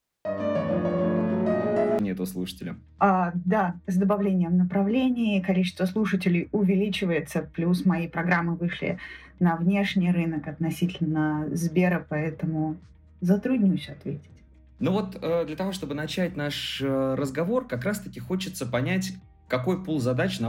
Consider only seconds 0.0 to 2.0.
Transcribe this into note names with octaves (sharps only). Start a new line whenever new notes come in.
G2 D#5
A3 D5
E2 C#5
F3
G2 C#5
A3
A3
F#3
A#2 D#5
G#3
A#2 E5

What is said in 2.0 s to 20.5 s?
нету слушателям. А, да, с добавлением направлений количество слушателей увеличивается, плюс мои программы вышли на внешний рынок относительно Сбера, поэтому затруднюсь ответить. Ну вот э, для того, чтобы начать наш э, разговор, как раз-таки хочется понять, какой пул задач на